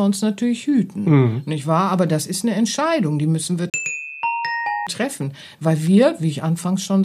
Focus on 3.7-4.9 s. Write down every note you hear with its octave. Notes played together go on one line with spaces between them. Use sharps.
E7
D#7
A#5
A#6
G#5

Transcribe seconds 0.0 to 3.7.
uns natürlich hüten. Mhm. Nicht wahr? Aber das ist eine Entscheidung, die müssen wir